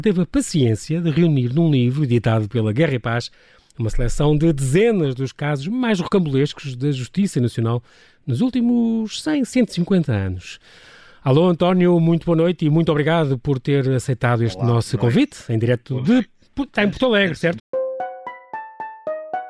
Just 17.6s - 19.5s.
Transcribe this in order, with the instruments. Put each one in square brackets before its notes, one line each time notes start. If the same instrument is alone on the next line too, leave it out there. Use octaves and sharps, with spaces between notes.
[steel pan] C5
F#5
B5
A5
A5
D#5
F#5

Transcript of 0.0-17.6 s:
Ele teve a paciência de reunir num livro editado pela Guerra e Paz uma seleção de dezenas dos casos mais rocambolescos da Justiça Nacional nos últimos 100, 150 anos. Alô, António, muito boa noite e muito obrigado por ter aceitado este Olá, nosso convite, em direto de. Está em Porto Alegre, certo?